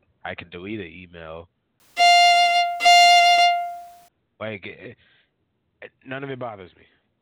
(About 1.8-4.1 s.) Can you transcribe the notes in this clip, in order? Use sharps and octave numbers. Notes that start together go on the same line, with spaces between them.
F5
F5